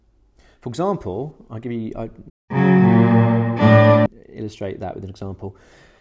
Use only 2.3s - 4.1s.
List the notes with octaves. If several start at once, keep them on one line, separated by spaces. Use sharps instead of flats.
C#3 F#3
A#2
A2 D4